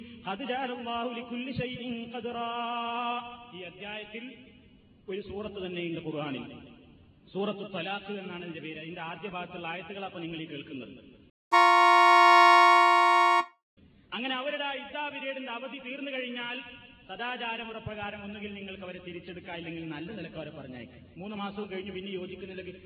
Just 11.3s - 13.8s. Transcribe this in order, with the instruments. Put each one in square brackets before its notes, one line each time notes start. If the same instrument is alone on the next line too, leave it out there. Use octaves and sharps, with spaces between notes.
[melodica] F4 A#5 C#6